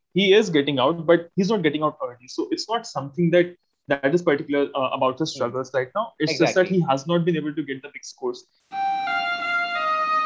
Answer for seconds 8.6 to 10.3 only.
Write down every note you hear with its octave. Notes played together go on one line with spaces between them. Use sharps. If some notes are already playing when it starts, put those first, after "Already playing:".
G5
F5
F5
D#5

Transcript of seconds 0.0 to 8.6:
He is getting out, but he's not getting out early. So it's not something that that is particular uh, about his struggles right now. It's exactly. just that he has not been able to get the big scores.